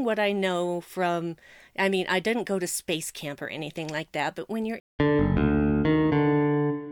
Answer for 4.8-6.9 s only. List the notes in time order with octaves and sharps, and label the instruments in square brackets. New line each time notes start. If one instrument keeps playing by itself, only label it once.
[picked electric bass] D3
F#1
D2
D#3
D3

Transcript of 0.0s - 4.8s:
what I know from, I mean, I didn't go to space camp or anything like that, but when you're